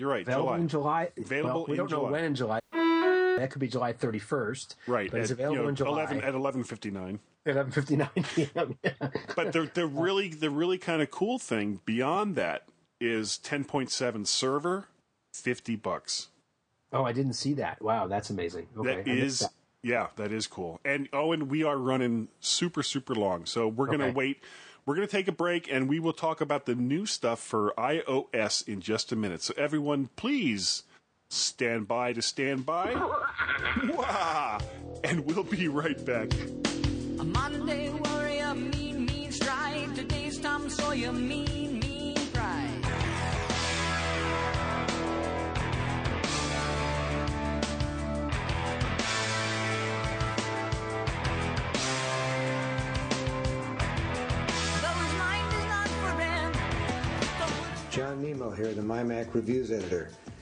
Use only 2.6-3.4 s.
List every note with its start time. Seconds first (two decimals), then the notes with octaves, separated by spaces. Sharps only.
2.74 E4
3.01 F#4